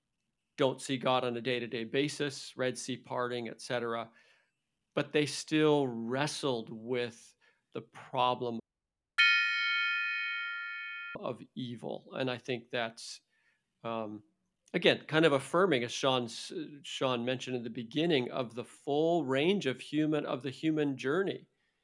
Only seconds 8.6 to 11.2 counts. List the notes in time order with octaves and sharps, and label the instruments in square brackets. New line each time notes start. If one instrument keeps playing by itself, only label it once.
[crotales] F6 A6 A#6 C#7 D#7 G7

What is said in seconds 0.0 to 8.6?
don't see God on a day-to-day basis, Red Sea parting, etc. But they still wrestled with the problem